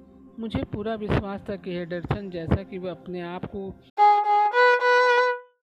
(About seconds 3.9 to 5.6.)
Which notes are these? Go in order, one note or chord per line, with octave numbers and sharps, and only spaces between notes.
G#4
G#4
B4
B4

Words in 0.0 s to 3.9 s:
मुझे पूरा विश्वास था कि हेडरसन जैसा कि वह अपने आप को